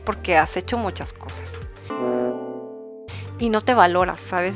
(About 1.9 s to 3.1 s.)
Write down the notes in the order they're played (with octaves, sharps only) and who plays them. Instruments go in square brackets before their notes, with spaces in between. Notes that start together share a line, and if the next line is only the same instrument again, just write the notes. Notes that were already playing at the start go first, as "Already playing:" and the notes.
Already playing: [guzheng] A3 C4 D4
[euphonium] B2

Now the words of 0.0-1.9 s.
porque has hecho muchas cosas.